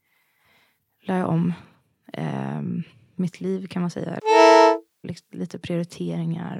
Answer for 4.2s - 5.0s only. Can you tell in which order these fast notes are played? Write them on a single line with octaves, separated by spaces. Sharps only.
A4 A#4 E4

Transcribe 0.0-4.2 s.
La jag om eh, mitt liv kan man säga.